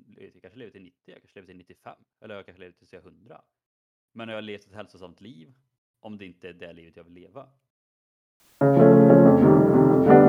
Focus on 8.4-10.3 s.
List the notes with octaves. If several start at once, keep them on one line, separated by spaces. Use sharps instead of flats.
C#3
F3 A3 C#4
C#3
F3 A3 C#4
F2
C3 D#3 G3
F2
C3 D#3 G3
F2
D3 G3 B3 D4